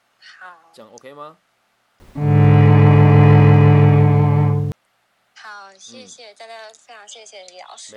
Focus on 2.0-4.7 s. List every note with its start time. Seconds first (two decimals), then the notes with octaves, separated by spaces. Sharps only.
2.20 G#2 D3